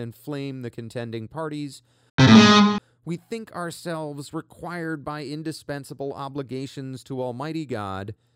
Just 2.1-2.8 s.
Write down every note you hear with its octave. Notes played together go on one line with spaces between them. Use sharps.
C3
A2
G#3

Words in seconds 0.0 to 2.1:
inflame the contending parties,